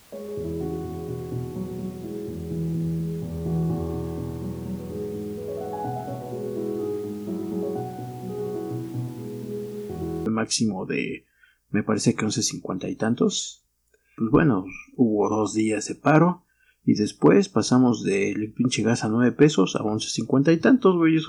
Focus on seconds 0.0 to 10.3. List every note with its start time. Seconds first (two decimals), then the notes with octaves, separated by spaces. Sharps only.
0.12 G#3 C#5
0.28 G#4
0.37 E2
0.44 E4
0.60 C#3 F#4
0.84 E2
1.08 B2 F#4
1.32 B2
1.55 F#3
1.79 F#3
2.03 G#3 E4
2.27 E2
2.50 E3
2.74 E2
2.98 G#3
3.22 E2
3.45 E3 F#4
3.70 E2
3.93 B2
4.18 B2
4.41 F#3
4.66 F#3
4.78 B4
4.89 G#2 G#4
5.12 G#2
5.36 G#3 B4
5.48 C#5
5.57 E5
5.60 G#3 F#5
5.73 G#5
5.84 B2 F#5
5.96 E5
6.07 B2 C#5
6.20 B4
6.32 G#3 F#4
6.56 G#3 E4
6.79 G#2 G#4
7.03 G#2
7.27 F#3 E4
7.39 F#4
7.51 F#3 G#4
7.63 C#5
7.75 B2 F#5
7.98 B2
8.22 F#3
8.29 G#4
8.38 F#4
8.46 F#3
8.54 E4
8.70 B2
8.94 B2
9.18 G#3
9.42 G#3
9.66 G#3
9.89 E2 F#4
10.01 E4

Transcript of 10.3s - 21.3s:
máximo de, me parece que 11.50 y tantos. Pues bueno, hubo dos días de paro. Y después pasamos del pinche gas a 9 pesos a 11.50 y tantos, güeyes.